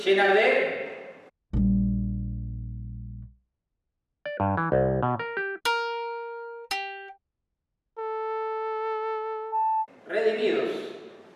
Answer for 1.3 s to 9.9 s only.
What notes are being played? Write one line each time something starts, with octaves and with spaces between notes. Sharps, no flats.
A#1 G3
D5
G2
E3
C2
B2
A#4
G4
A#4
G4
A4
A5